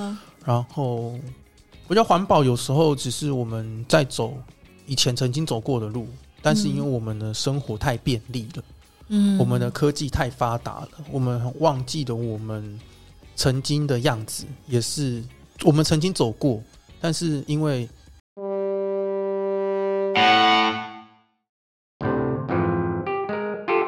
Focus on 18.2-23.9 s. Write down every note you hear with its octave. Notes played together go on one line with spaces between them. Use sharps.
G3
A2 F#5
D2 A2 C3
F2 G#2 E3 F3
G4
G#3 A#4
F4 G4 A4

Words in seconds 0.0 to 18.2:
然后，我觉得环保有时候只是我们在走以前曾经走过的路，但是因为我们的生活太便利了，嗯，我们的科技太发达了，我们忘记了我们曾经的样子，也是我们曾经走过，但是因为。